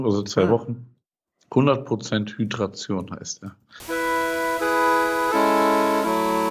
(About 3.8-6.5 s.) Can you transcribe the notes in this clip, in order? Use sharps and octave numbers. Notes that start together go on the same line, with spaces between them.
E4 B4 E5
E4 G#4 B4
G#3 C#4 E4 A4
F#3 A3 E4